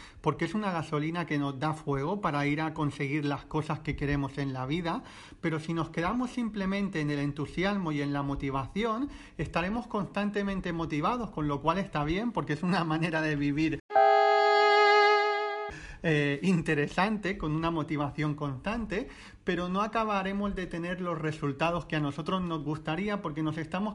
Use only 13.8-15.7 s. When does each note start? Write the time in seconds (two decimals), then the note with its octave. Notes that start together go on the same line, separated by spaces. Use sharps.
13.95 G#4 E5 G5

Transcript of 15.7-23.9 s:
eh, interesante, con una motivación constante, pero no acabaremos de tener los resultados que a nosotros nos gustaría porque nos estamos